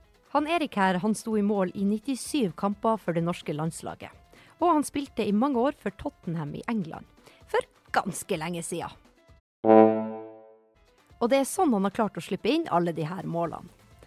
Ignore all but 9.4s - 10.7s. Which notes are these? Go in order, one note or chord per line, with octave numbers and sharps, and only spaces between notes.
A2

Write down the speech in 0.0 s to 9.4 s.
Han Erik her han sto i mål i 97 kamper for det norske landslaget. Og han spilte i mange år for Tottenham i England. For ganske lenge siden.